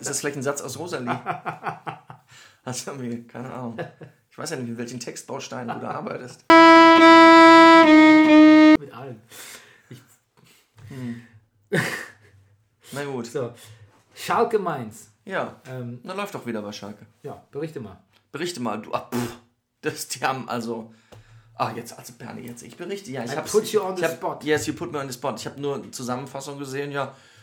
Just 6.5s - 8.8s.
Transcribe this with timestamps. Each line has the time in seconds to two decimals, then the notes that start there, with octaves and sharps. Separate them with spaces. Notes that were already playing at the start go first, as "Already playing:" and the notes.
Already playing: E4
7.00 E4
7.86 D#4
8.29 D#4